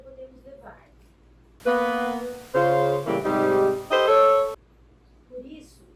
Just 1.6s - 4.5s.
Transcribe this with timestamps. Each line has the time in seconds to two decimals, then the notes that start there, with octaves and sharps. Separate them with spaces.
1.67 A#3 B3 B4
2.55 C#3 F4 C5
3.06 A2 C#3 E3 G3 A#3
3.25 G#2 C3 G3 G#3 D#4 G4
3.91 G4 A4 B4 C5 D#5
4.08 A4 C#5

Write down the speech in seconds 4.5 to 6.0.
Por isso,